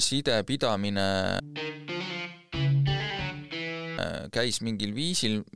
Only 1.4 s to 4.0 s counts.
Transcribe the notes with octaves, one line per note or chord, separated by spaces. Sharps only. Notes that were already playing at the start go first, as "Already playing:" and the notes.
Already playing: D3
D#3
F3
F#3
F3
C#3 E3
D3 G3
G#3
G3
D3 F#3
E3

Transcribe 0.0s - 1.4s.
sidepidamine